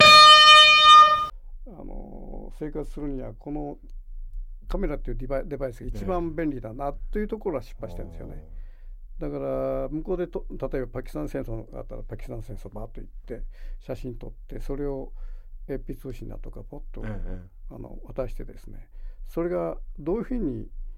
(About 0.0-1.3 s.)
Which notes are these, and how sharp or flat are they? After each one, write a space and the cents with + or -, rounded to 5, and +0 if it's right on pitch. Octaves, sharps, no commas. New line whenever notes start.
D#5 -35